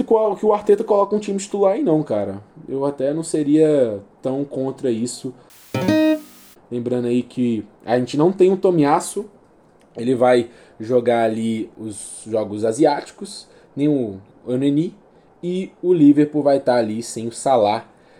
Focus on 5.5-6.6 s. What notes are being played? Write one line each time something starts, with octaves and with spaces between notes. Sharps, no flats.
C3
F#3
D#4